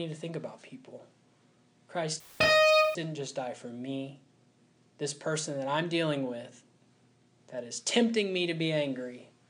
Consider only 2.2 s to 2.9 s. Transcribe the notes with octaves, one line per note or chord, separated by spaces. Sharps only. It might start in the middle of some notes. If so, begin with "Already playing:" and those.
D#5